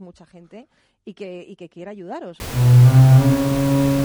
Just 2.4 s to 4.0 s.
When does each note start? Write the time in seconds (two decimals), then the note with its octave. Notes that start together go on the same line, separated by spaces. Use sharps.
2.53 B2
2.84 C3
3.16 C#3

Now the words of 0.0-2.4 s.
mucha gente, y que, y que quiere ayudaros.